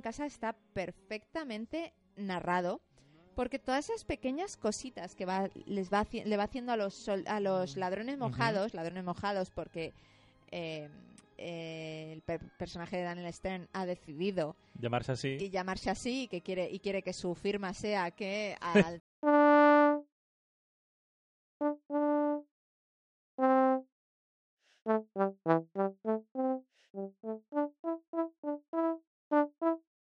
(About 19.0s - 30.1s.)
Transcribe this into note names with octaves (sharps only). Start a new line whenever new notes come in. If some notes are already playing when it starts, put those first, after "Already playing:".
D4
D4
D4
C4
A3
G3
E3
G3
A3
C4
G3
A3
D4
E4
E4
D4
E4
D4
E4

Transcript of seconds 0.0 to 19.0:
Casa está perfectamente narrado porque todas esas pequeñas cositas que va, les va, le va haciendo a los, sol- a los ladrones Ujú. mojados, ladrones mojados porque eh, eh, el per- personaje de Daniel Stern ha decidido llamarse así. y llamarse así que quiere y quiere que su firma sea que al-